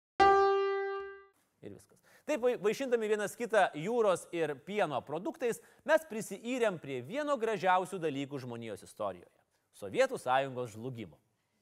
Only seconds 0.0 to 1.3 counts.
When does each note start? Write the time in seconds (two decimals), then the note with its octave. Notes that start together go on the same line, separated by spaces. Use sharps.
0.20 G4